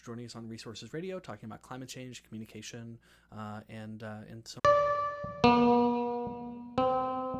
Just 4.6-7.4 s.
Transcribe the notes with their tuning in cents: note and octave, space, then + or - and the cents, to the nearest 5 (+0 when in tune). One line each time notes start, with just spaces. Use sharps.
D5 -20
B3 -45
C4 -25